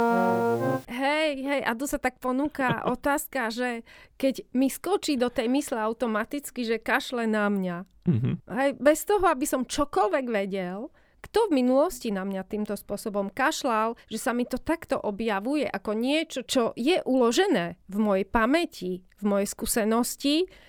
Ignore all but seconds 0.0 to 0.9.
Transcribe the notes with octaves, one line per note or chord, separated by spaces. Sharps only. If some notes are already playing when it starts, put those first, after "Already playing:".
Already playing: A#3 A#4
F#3
A#2
A#2
C#3 C4 C5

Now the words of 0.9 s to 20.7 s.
Hej, hej, a tu sa tak ponúka otázka, že keď mi skočí do tej mysle automaticky, že kašle na mňa, mm-hmm. hej, bez toho, aby som čokoľvek vedel, kto v minulosti na mňa týmto spôsobom kašľal, že sa mi to takto objavuje ako niečo, čo je uložené v mojej pamäti, v mojej skúsenosti,